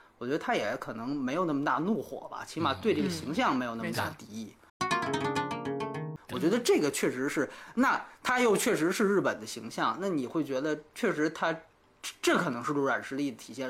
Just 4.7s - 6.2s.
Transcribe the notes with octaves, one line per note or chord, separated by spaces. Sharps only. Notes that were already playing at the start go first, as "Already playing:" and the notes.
F#4
A#3 F4
C#3 E4
D#4
C#3 D4
F3 D4
A#3
C#3
A3
D#3